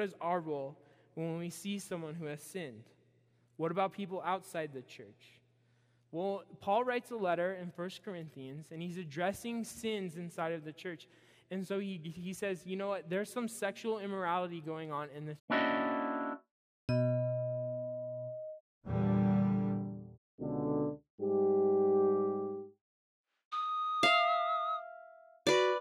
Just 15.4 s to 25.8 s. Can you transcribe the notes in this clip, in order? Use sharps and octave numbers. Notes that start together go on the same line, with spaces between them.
A#3 C#4 D4 E4 F#4 D#5
B2 D#5
E2 A#2 D3 G3
C#2 B2 D3
G#2 G3 G4
D#6
E5 F5
F#4 B4 D5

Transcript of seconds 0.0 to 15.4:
is our role when we see someone who has sinned? What about people outside the church? Well, Paul writes a letter in 1 Corinthians, and he's addressing sins inside of the church. And so he, he says, you know what? There's some sexual immorality going on in this